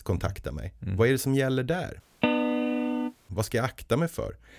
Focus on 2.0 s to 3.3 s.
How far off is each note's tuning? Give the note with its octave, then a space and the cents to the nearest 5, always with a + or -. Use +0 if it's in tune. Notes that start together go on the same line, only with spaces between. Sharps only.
B3 +0 D4 +45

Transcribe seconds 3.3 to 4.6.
Vad ska jag akta mig för?